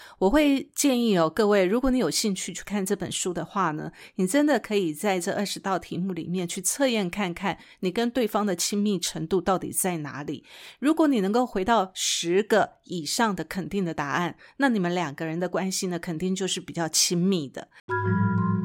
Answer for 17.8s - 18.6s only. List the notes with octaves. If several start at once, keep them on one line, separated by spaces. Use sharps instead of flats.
G#2 F#4 B5 F6 G#6
A2 F3 G3
C6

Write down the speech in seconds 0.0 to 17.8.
我会建议哦，各位，如果你有兴趣去看这本书的话呢，你真的可以在这二十道题目里面去测验看看，你跟对方的亲密程度到底在哪里。如果你能够回到十个以上的肯定的答案，那你们两个人的关系呢，肯定就是比较亲密的。